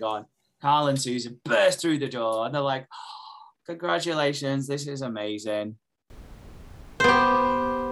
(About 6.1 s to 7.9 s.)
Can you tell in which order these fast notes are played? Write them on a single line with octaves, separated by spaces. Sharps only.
C5 B3 G4